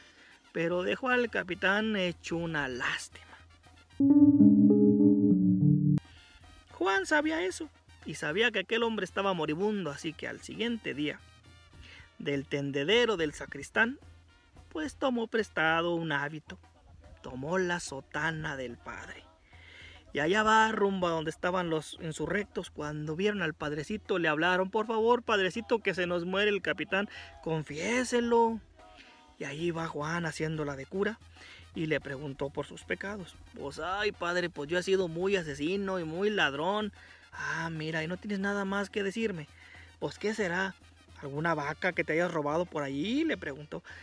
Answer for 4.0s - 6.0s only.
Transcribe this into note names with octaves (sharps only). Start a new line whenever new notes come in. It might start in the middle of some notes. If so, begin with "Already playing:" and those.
Already playing: C#4
D4
G#3
G#4
D4
F#3
D3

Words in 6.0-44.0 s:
Juan sabía eso y sabía que aquel hombre estaba moribundo, así que al siguiente día, del tendedero del sacristán, pues tomó prestado un hábito, tomó la sotana del padre. Y allá va rumbo a donde estaban los insurrectos. Cuando vieron al padrecito, le hablaron: Por favor, padrecito, que se nos muere el capitán, confiéselo. Y ahí va Juan haciéndola de cura y le preguntó por sus pecados. Pues, ay, padre, pues yo he sido muy asesino y muy ladrón. Ah, mira, y no tienes nada más que decirme. Pues, ¿qué será? ¿Alguna vaca que te hayas robado por allí? Le preguntó.